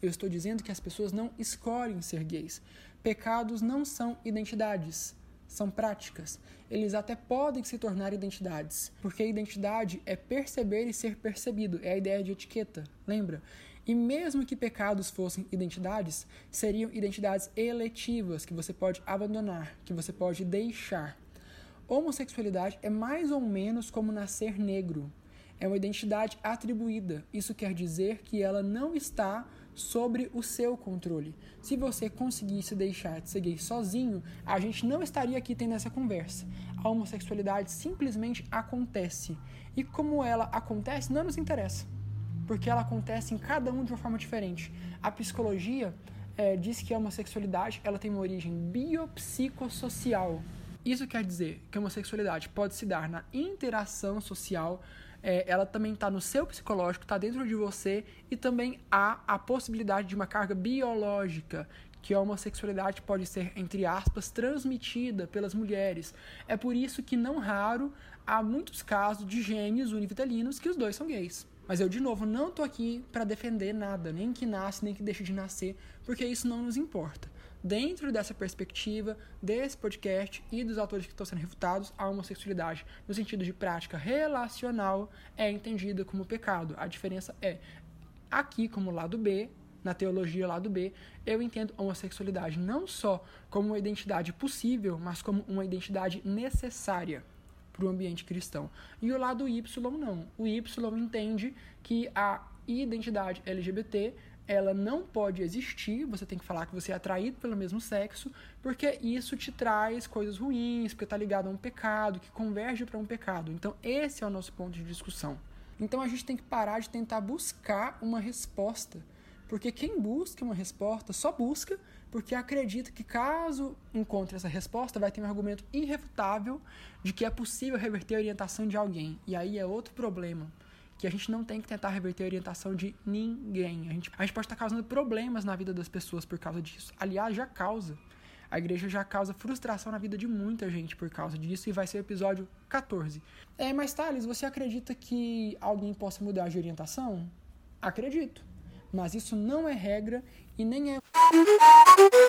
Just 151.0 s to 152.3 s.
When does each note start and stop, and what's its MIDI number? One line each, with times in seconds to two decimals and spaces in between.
151.16 151.29 83
151.32 151.45 64
151.46 151.59 68
151.60 151.82 82
151.86 151.93 85
151.98 152.07 67
152.12 152.23 71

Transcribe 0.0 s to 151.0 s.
Eu estou dizendo que as pessoas não escolhem ser gays. Pecados não são identidades, são práticas. Eles até podem se tornar identidades, porque identidade é perceber e ser percebido, é a ideia de etiqueta, lembra? E mesmo que pecados fossem identidades, seriam identidades eletivas que você pode abandonar, que você pode deixar. Homossexualidade é mais ou menos como nascer negro é uma identidade atribuída. Isso quer dizer que ela não está sobre o seu controle. Se você conseguisse deixar de ser gay sozinho, a gente não estaria aqui tendo essa conversa. A homossexualidade simplesmente acontece. E como ela acontece, não nos interessa. Porque ela acontece em cada um de uma forma diferente. A psicologia é, diz que a homossexualidade ela tem uma origem biopsicossocial. Isso quer dizer que a homossexualidade pode se dar na interação social é, ela também está no seu psicológico, está dentro de você e também há a possibilidade de uma carga biológica que a homossexualidade pode ser, entre aspas, transmitida pelas mulheres. É por isso que, não raro, há muitos casos de gêmeos univitelinos que os dois são gays. Mas eu, de novo, não tô aqui para defender nada, nem que nasce, nem que deixe de nascer, porque isso não nos importa dentro dessa perspectiva, desse podcast e dos autores que estão sendo refutados, a homossexualidade, no sentido de prática relacional, é entendida como pecado. A diferença é, aqui, como lado B, na teologia lado B, eu entendo a homossexualidade não só como uma identidade possível, mas como uma identidade necessária para o ambiente cristão. E o lado Y não. O Y entende que a identidade LGBT ela não pode existir, você tem que falar que você é atraído pelo mesmo sexo, porque isso te traz coisas ruins, porque está ligado a um pecado, que converge para um pecado. Então, esse é o nosso ponto de discussão. Então, a gente tem que parar de tentar buscar uma resposta, porque quem busca uma resposta só busca porque acredita que, caso encontre essa resposta, vai ter um argumento irrefutável de que é possível reverter a orientação de alguém. E aí é outro problema que a gente não tem que tentar reverter a orientação de ninguém. A gente, a gente pode estar causando problemas na vida das pessoas por causa disso. Aliás, já causa. A igreja já causa frustração na vida de muita gente por causa disso e vai ser o episódio 14. É, mas Thales, você acredita que alguém possa mudar de orientação? Acredito. Mas isso não é regra e nem é